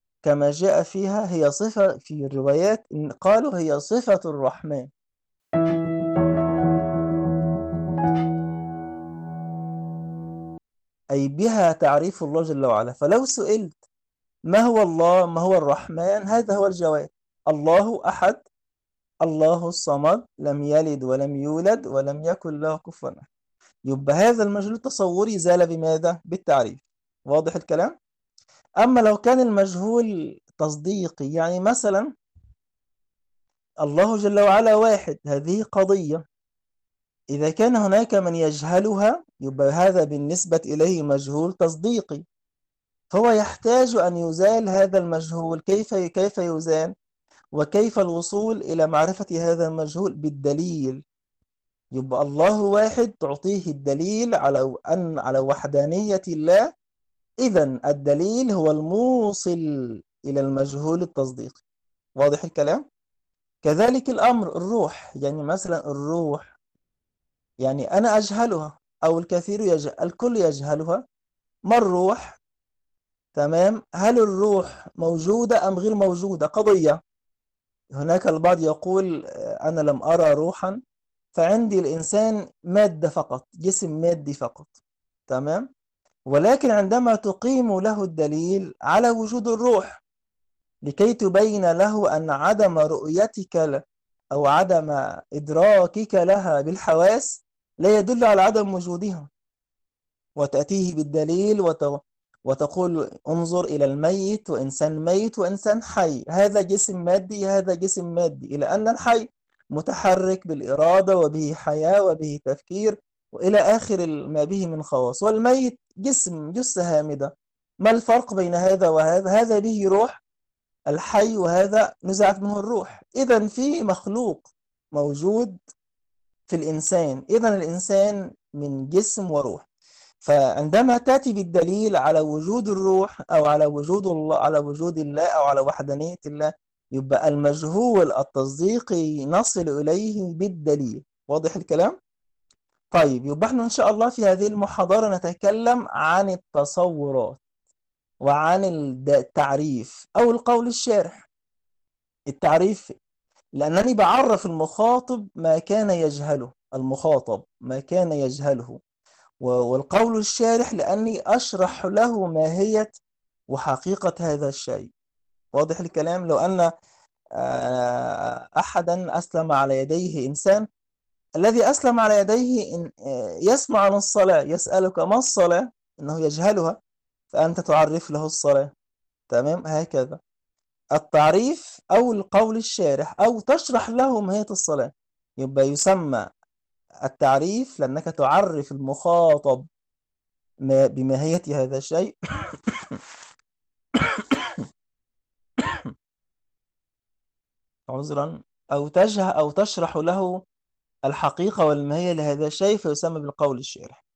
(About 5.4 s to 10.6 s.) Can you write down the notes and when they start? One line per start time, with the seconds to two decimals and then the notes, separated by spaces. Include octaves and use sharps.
5.53 E3 E5
5.70 E3
5.85 E3
6.00 E3
6.16 E2 C#5
6.32 E3 E5
6.48 E3
6.58 F#5
6.63 E2
6.78 E3
6.93 E3
7.09 E3
7.25 E2
7.40 E3
7.56 E2
7.72 E2
7.88 E2
7.98 G#5
8.03 E3 F#5